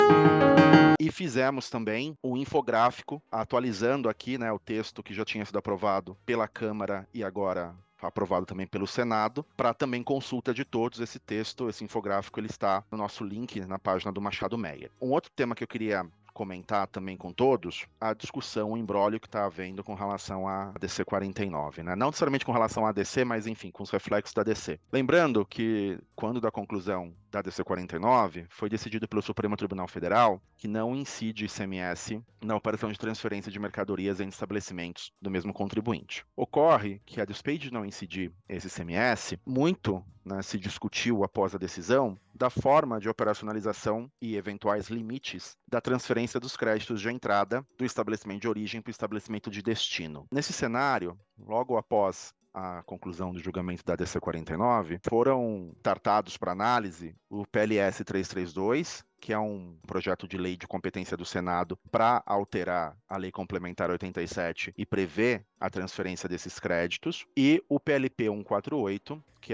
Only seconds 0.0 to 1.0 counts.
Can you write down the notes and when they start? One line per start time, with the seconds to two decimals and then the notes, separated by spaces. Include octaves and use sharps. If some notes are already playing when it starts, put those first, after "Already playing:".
Already playing: G#4
0.10 D#3
0.25 D#3
0.41 C#4
0.57 D#3
0.73 D#3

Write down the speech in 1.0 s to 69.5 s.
E fizemos também um infográfico atualizando aqui né, o texto que já tinha sido aprovado pela Câmara e agora aprovado também pelo Senado, para também consulta de todos esse texto, esse infográfico, ele está no nosso link na página do Machado Meyer. Um outro tema que eu queria comentar também com todos a discussão, o embrólio que está havendo com relação à DC 49, né? Não necessariamente com relação à DC, mas enfim, com os reflexos da DC. Lembrando que quando da conclusão da DC 49 foi decidido pelo Supremo Tribunal Federal que não incide ICMS na operação de transferência de mercadorias em estabelecimentos do mesmo contribuinte. Ocorre que, a despeito de não incidir esse ICMS, muito né, se discutiu após a decisão da forma de operacionalização e eventuais limites da transferência dos créditos de entrada do estabelecimento de origem para o estabelecimento de destino. Nesse cenário, logo após a conclusão do julgamento da DC 49, foram tratados para análise o PLS 332, que é um projeto de lei de competência do Senado para alterar a Lei Complementar 87 e prever a transferência desses créditos, e o PLP 148, que